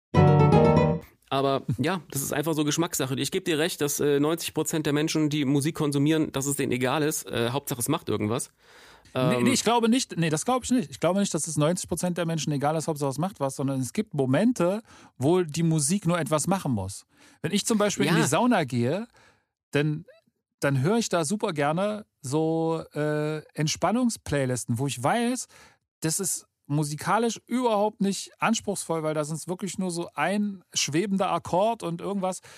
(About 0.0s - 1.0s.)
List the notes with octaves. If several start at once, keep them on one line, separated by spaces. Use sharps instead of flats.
G2 D3 F#3 B4
A#4
A4
D#2 D#3 G3 A#3 G#4
A4
B4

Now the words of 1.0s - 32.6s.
Aber ja, das ist einfach so Geschmackssache. Ich gebe dir recht, dass äh, 90 Prozent der Menschen, die Musik konsumieren, dass es denen egal ist. Äh, Hauptsache, es macht irgendwas. Ähm, nee, nee, ich glaube nicht, nee, das glaube ich nicht. Ich glaube nicht, dass es 90 Prozent der Menschen egal ist, Hauptsache es macht was, sondern es gibt Momente, wo die Musik nur etwas machen muss. Wenn ich zum Beispiel ja. in die Sauna gehe, dann dann höre ich da super gerne so äh, Entspannungsplaylisten, wo ich weiß, das ist musikalisch überhaupt nicht anspruchsvoll, weil da sind es wirklich nur so ein schwebender Akkord und irgendwas,